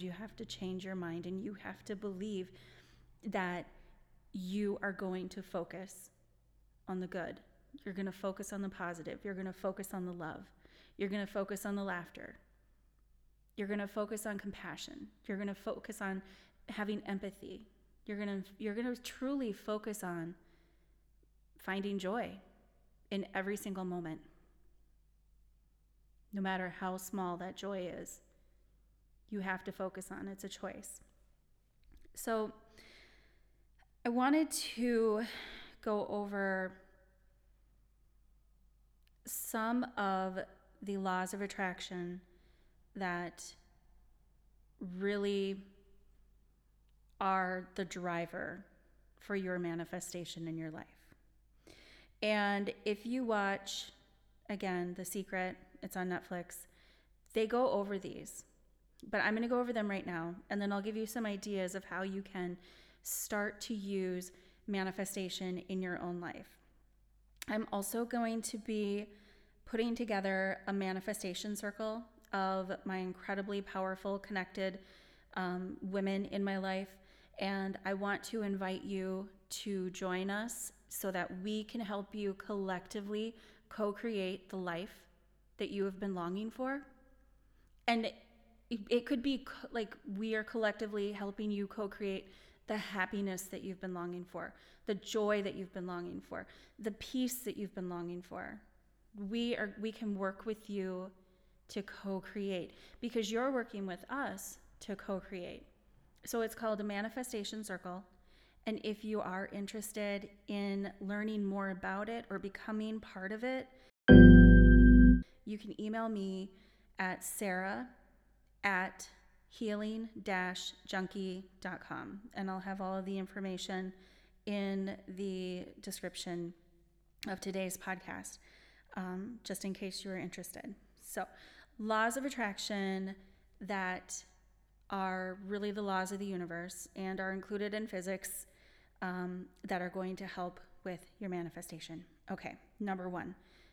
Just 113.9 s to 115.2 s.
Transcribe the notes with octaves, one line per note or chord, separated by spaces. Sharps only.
G#1 F3 G3 B3 G6